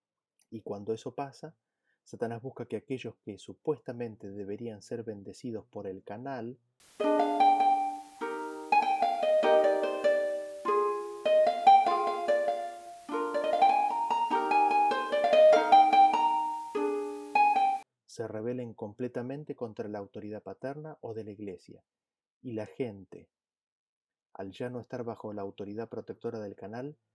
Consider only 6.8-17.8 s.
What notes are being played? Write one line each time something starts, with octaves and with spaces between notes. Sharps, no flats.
D4 G#4 D#5
F5
G5
G5
D#4 G4 A#4
G#5
G5
F5
D#5
D#4 G4 A#4 D#5
D5
C5
D5
F4 G#4
D#5
F5
G5
F4 G#4 F5
F5
D5
F5
D4 F4 A#4
D5
D#5
F5
G5
G#5
A#5
A#5
D#4 G4 A#4 A#5
G#5
G#5
C5
D5
F5
D#5
D#4 A#4 F5
G5
G5
A#5
D4 G#4
G#5
G5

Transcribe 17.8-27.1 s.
se rebelen completamente contra la autoridad paterna o de la iglesia. Y la gente, al ya no estar bajo la autoridad protectora del canal,